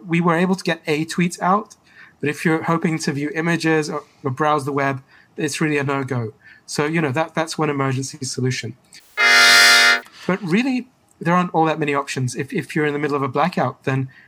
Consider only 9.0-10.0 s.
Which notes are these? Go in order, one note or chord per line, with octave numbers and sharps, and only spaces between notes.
B3 F#4 G#4 A#4 D5 F5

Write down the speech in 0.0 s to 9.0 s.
We were able to get a tweet out, but if you're hoping to view images or, or browse the web, it's really a no go. So you know that that's one emergency solution.